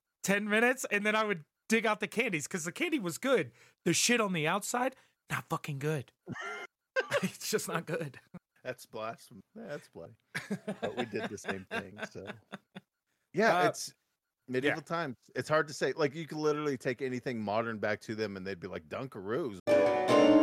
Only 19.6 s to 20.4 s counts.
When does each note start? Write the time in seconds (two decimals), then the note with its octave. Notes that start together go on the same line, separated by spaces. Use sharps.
19.67 G2 G#4 D5
19.86 F#3
20.08 G#3 D4 D#4 A4 C#5 F5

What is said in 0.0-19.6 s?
10 minutes and then I would dig out the candies because the candy was good. The shit on the outside, not fucking good. it's just not good. That's blasphemy. That's bloody. but we did the same thing. So yeah, uh, it's medieval yeah. times. It's hard to say. Like you could literally take anything modern back to them and they'd be like Dunkaroos.